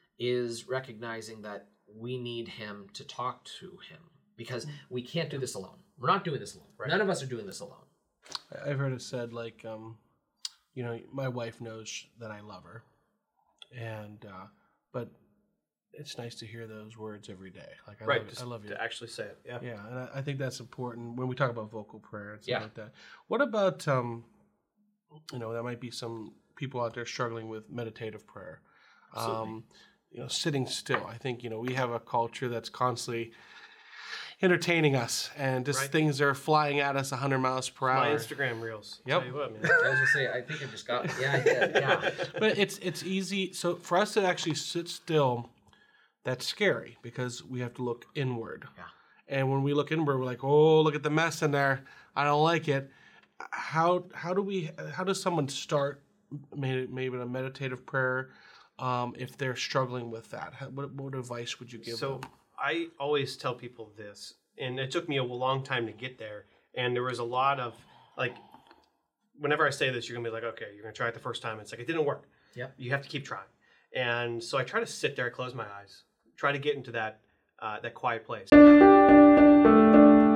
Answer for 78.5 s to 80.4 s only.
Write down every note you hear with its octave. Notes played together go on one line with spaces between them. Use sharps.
D4
G4
D4
D4
A3
D4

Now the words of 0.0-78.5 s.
is recognizing that we need Him to talk to Him because we can't do this alone. We're not doing this alone. None of us are doing this alone. I've heard it said like, um, you know, my wife knows that I love her, and uh, but it's nice to hear those words every day. Like I Right. love, I love you. to actually say it. Yeah. Yeah, and I, I think that's important when we talk about vocal prayer and stuff Yeah. like that. What about um, you know, there might be some people out there struggling with meditative prayer. Um, you know, sitting still. I think you know we have a culture that's constantly entertaining us, and just Right. things are flying at us 100 miles per My hour. Instagram reels. Yep. Tell you what, man. I was gonna say, I think I just got, yeah, I did, yeah. but it's it's easy. So for us to actually sit still, that's scary because we have to look inward. Yeah. And when we look inward, we're like, oh, look at the mess in there. I don't like it. How how do we? How does someone start maybe maybe a meditative prayer um, if they're struggling with that? How, what what advice would you give So them? I always tell people this, and it took me a long time to get there. And there was a lot of like, whenever I say this, you're gonna be like, okay, you're gonna try it the first time. It's like it didn't work. Yep. You have to keep trying. And so I try to sit there, close my eyes, try to get into that uh, that quiet place.